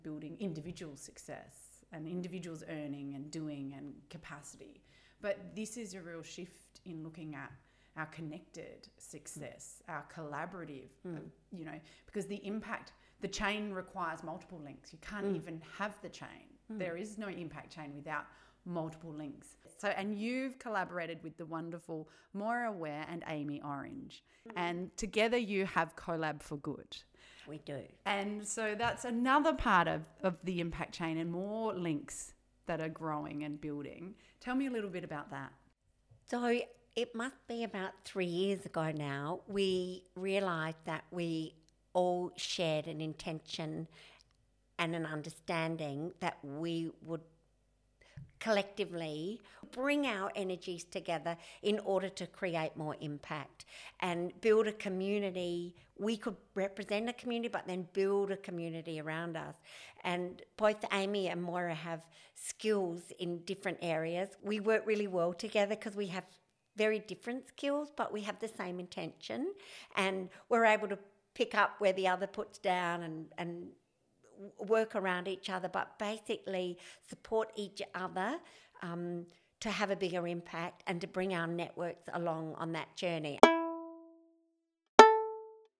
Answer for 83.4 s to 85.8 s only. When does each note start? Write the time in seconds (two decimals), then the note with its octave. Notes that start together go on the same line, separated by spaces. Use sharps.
83.43 E4
84.99 A4